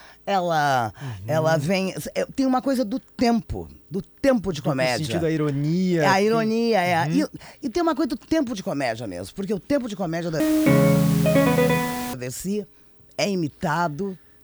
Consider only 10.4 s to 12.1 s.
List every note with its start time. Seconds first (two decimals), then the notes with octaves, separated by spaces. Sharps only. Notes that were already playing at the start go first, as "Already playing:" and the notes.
Already playing: D#4 D#5
10.66 E2 C#3 E3 G#3 C#4 C#5
11.26 D#5
11.35 C#4 C#5
11.46 B3 B4
11.58 B3 B4
11.70 B3 B4